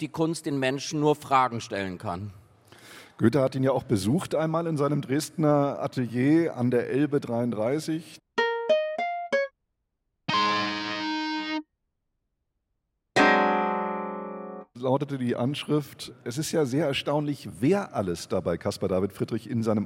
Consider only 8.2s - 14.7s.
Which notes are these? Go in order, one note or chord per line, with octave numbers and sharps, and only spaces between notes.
A#4
D#5
F5
C#5
D#4 C6
F#3 G#3 C4 D4